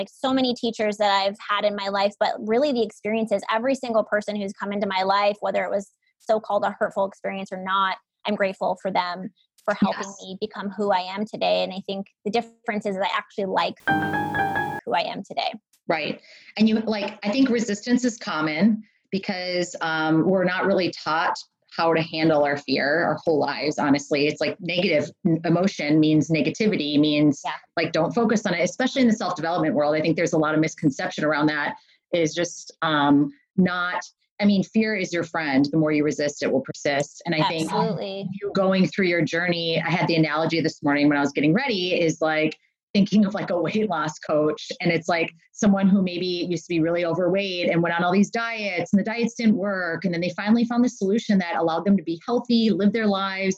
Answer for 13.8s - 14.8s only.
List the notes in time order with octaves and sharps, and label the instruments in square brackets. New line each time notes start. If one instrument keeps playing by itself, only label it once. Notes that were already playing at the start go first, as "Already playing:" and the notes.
[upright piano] G2 D#3 G#3 G5 G6
G6
G#5 G#6
G#6
G5 G6
G#5 G#6